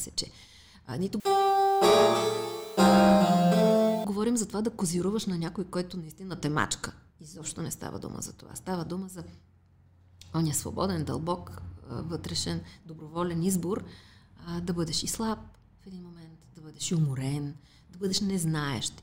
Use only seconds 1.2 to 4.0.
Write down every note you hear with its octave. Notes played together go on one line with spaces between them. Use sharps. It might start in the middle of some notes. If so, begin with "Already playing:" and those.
G4
A#2 A3 G#4 C#5 A#5 D6
A4
C2 C4 D#4 F4 G#5
F3
A3